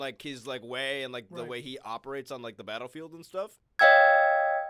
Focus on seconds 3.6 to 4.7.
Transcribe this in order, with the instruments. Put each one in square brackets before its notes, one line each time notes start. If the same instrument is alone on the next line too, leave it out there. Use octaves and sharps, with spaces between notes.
[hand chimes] C#5 D#5 F5 G5 E6 G#6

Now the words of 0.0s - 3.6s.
like his like way and like the Right. way he operates on like the battlefield and stuff,